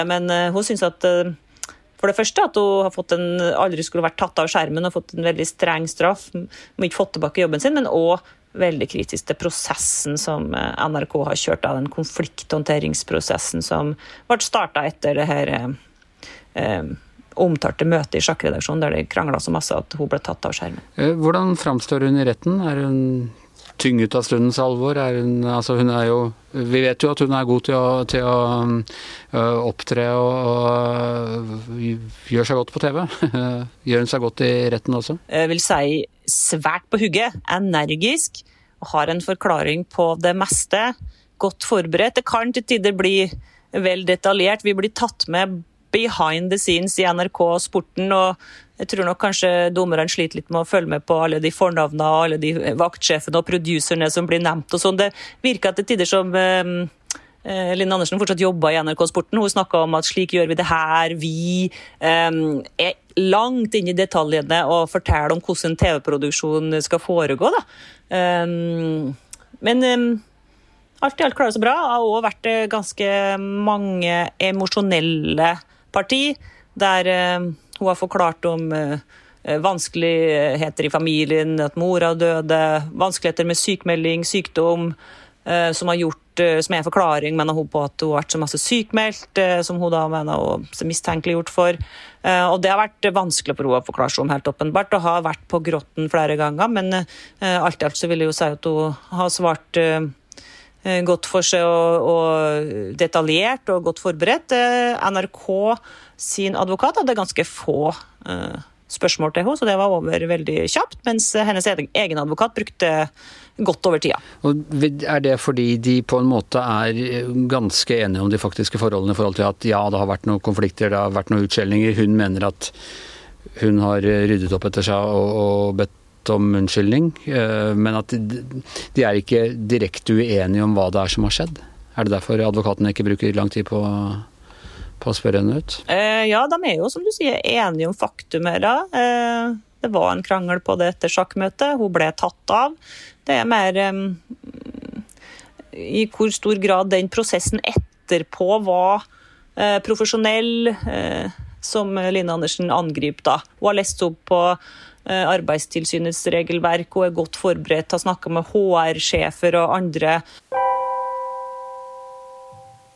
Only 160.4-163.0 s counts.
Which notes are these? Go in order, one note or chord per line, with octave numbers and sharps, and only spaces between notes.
C5 G5 B5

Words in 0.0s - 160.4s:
Men eh, hun syns at eh, for det første at hun har fått en, aldri skulle vært tatt av skjermen og fått en veldig streng straff. Må ikke fått tilbake jobben sin, men òg veldig kritisk til prosessen som NRK har kjørt av den konflikthåndteringsprosessen som ble starta etter det her eh, omtalte møtet i sjakkredaksjonen der de krangla så masse at hun ble tatt av skjermen. Hvordan framstår hun i retten? Er hun tynget av stundens alvor? Er hun, altså hun er jo Vi vet jo at hun er god til å, til å uh, opptre og, og gjør seg godt på TV. gjør hun seg godt i retten også? Jeg vil si svært på hugget. Energisk. Har en forklaring på det meste. Godt forberedt. Det kan til tider bli vel detaljert. Vi blir tatt med behind the scenes i NRK Sporten. og jeg tror nok kanskje dommerne sliter litt med å følge med på alle de fornavnene og alle de vaktsjefene og produserne som blir nevnt. og sånn. Det virker til tider som eh, eh, Linn Andersen fortsatt jobba i NRK Sporten. Hun snakka om at slik gjør vi det her. Vi eh, er langt inn i detaljene og forteller om hvordan TV-produksjon skal foregå. Da. Eh, men eh, alt i alt klarer det så bra. Det har òg vært eh, ganske mange emosjonelle parti der hun har forklart om eh, eh, vanskeligheter i familien, at mora døde, vanskeligheter med sykmelding, sykdom, eh, som har gjort som er en forklaring mener hun på at hun har vært så masse sykmeldt, som hun da mener hun er mistenkeliggjort for. Og Det har vært vanskelig for henne å forklare seg om, helt åpenbart, og har vært på grotten flere ganger. Men alt i alt så vil jeg jo si at hun har svart godt for seg og, og, detaljert og godt forberedt. NRK sin advokat hadde ganske få spørsmål til henne, så det var over veldig kjapt. Mens hennes egen advokat brukte godt over tida. Og er det fordi de på en måte er ganske enige om de faktiske forholdene i forhold til at ja, det har vært noen konflikter, det har vært noen utskjellinger. Hun mener at hun har ryddet opp etter seg og, og bedt om unnskyldning. Eh, men at de, er ikke direkte uenige om hva det er som har skjedd. Er det derfor advokatene ikke bruker lang tid på på å spørre henne ut? Eh, ja, de er jo som du sier enige om faktumet. Eh, det var en krangel på det etter sjakkmøtet. Hun ble tatt av. Det er mer um, i hvor stor grad den prosessen etterpå var uh, profesjonell, som Line Andersen angriper da. Hun har lest opp på Arbeidstilsynets regelverk, og er godt forberedt, har snakka med HR-sjefer og andre